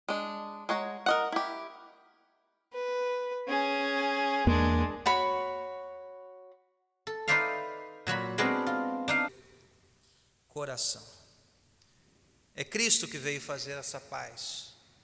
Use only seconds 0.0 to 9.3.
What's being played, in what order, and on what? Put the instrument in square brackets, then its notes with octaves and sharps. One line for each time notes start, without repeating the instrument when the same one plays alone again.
[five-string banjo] G#3 D4
G#3 C#5 F#5 A#5
A#4 D#5 F#5
E4 G4
[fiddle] B4
C#4 G#4
[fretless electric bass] E2 A#3 [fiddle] G#3 D4
[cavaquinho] F#4 C#5 B5
[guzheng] A4
D#4 B4 C5 D5 E5 F5
A#2 F#3 F#4 B5
G#3 B3 C4 D4 F#4 A#4
F4
D4 D#4 F5